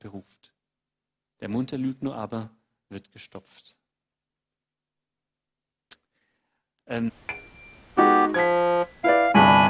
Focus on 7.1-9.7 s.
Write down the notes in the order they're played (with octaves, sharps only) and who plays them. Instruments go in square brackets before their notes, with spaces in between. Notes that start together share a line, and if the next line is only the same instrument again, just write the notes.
[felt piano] D7
[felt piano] G#3 D#4 F#4 [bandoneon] B3 G4
[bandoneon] F3 [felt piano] G#6 B6
[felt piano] E4 B4 D5 [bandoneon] F5
[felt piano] G1 C2 G2 [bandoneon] D4 G#5 B5